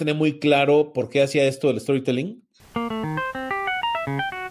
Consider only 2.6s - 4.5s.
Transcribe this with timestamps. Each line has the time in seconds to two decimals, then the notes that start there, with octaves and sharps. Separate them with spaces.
2.76 A#3
2.90 A3
3.04 D#3
3.17 C5
3.35 C4
3.51 G4
3.67 F#5
3.83 A#5
3.95 E5
4.07 C#3
4.19 G5
4.32 F#4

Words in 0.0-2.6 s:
tenía muy claro por qué hacía esto del storytelling.